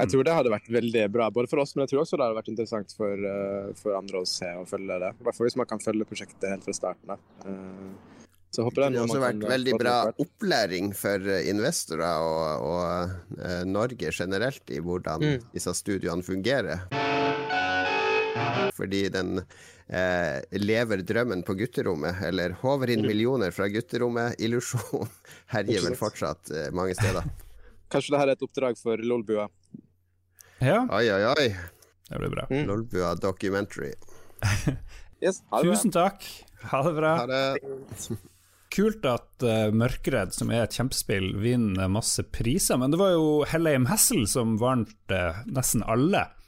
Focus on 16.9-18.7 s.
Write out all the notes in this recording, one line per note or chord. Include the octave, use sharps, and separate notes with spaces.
C#3 A4
C#4 F#5
A4 G#5
A#2 C#3
B2 G3